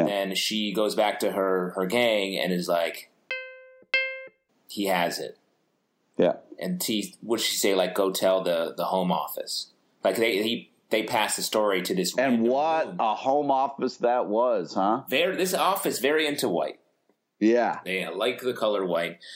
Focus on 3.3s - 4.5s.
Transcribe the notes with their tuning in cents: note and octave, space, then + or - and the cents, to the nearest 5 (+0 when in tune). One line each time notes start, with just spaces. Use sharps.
C5 -20
C5 +10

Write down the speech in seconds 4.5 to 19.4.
he has it. Yeah, and he would she say like go tell the the home office like they he they pass the story to this and what room. a home office that was, huh? Very this office very into white. Yeah, yeah, like the color white.